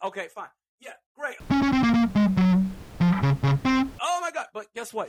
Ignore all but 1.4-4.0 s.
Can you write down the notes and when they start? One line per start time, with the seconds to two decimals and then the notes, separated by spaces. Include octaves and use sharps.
1.51 C#4
1.62 C#4
1.73 C4
1.83 A#3
1.94 A#3
2.16 G#3
2.37 F#3
3.01 F3
3.22 C#3
3.43 C#3
3.65 C4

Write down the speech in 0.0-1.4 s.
Okay, fine. Yeah, great.